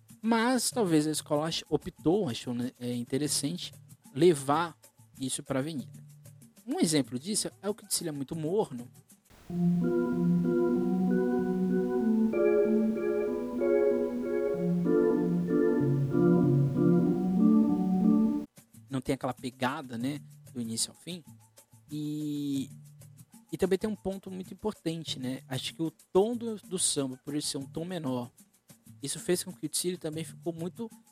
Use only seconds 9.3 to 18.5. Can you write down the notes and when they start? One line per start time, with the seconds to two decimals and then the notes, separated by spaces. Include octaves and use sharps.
9.50 F3
9.81 B3 F4
10.12 F3
10.44 B3 F4
10.76 F#3
11.07 B3 F#4
11.39 F#3
11.69 B3 F#4
12.01 A3
12.33 F4 G#4 D5
12.65 A3
12.95 F4 G#4 D5
13.27 B3
13.58 F4 G#4 C#5
13.91 B3
14.23 F4 G#4 C#5
14.54 F3
14.85 B3 D4 F4 A4
15.16 F3
15.48 B3 D4 F4 A4
15.80 C#3
16.11 F3 B3 D4 F4
16.43 C#3
16.74 F3 B3 D4 F4
17.06 F#3
17.37 A3 D4
17.69 F#3
18.00 A3 D4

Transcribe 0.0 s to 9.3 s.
Mas talvez a escola optou, achou né, é, interessante, levar isso para a avenida. Um exemplo disso é o que o é muito morno,